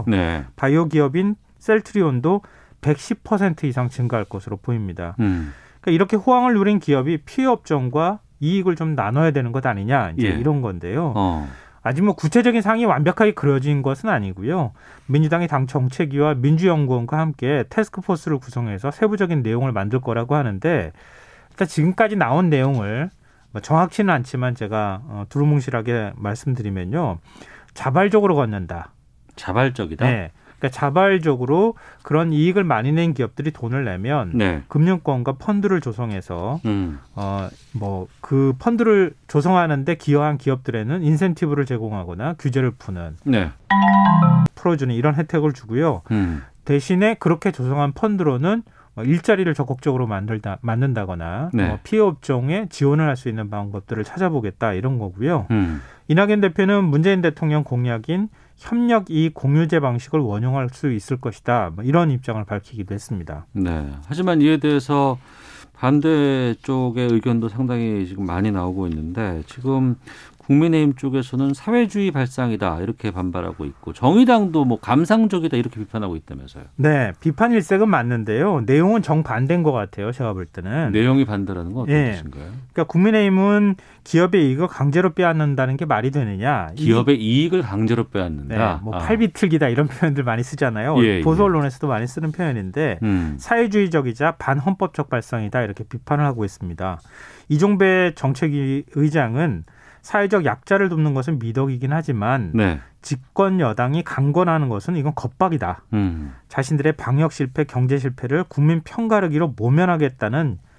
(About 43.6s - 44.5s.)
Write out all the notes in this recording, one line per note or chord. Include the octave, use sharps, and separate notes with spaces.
G3 G5 B5
F5 A5
G3
G5 B5
E3 A5 C6
C3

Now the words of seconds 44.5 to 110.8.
풀어주는 이런 혜택을 주고요. 음. 대신에 그렇게 조성한 펀드로는 뭐 일자리를 적극적으로 만들다 만든다거나 네. 뭐 피해 업종에 지원을 할 수 있는 방법들을 찾아보겠다 이런 거고요. 음. 이낙연 대표는 문재인 대통령 공약인 협력 이익 공유제 방식을 원용할 수 있을 것이다. 뭐 이런 입장을 밝히기도 했습니다. 네. 하지만 이에 대해서 반대 쪽의 의견도 상당히 지금 많이 나오고 있는데 지금 국민의힘 쪽에서는 사회주의 발상이다 이렇게 반발하고 있고 정의당도 뭐 감상적이다 이렇게 비판하고 있다면서요. 네, 비판 일색은 맞는데요. 내용은 정반대인 것 같아요. 제가 볼 때는. 내용이 반대라는 건 어떤 예. 뜻인가요? 그러니까 국민의힘은 기업의 이익을 강제로 빼앗는다는 게 말이 되느냐? 이- 기업의 이 익을 강제로 빼앗는다. 네, 뭐 아. 팔비틀기다 이런 표현들 많이 쓰잖아요. 예, 보수 예. 언론에서도 많이 쓰는 표현인데 음. 사회주의적이자 반헌법적 발상이다 이렇게 비판을 하고 있습니다. 이종배 정책위 의장은 사회적 약자를 돕는 것은 미덕이긴 하지만 네. 집권 여당이 강권하는 것은 이건 겁박이다. 음. 자신들의 방역 실패, 경제 실패를 국민 편가르기로 모면하겠다는